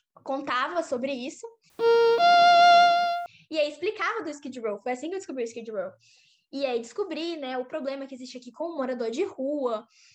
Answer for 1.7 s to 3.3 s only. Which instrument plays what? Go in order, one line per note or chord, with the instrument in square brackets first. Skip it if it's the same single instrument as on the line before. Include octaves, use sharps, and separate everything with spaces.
[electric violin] A#4
F5